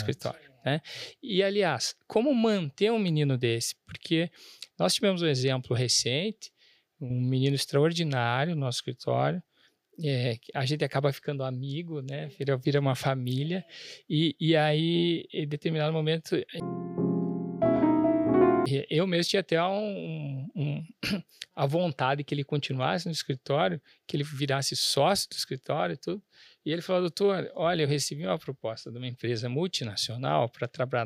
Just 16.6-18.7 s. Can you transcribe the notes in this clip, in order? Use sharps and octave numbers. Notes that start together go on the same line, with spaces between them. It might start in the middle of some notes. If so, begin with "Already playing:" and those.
Already playing: C3 F3 G#3 C#4 F4
C3 F3 G#3 C#4
B2 G#3 C#4 E4
E4
D#4
E4
B2 G#3 C#4
F#4
F4